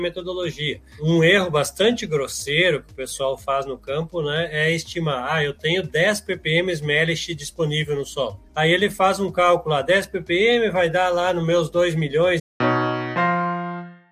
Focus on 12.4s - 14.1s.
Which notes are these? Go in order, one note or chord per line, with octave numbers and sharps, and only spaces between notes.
B2 D#4 C#5
F3 C5 F5 A#6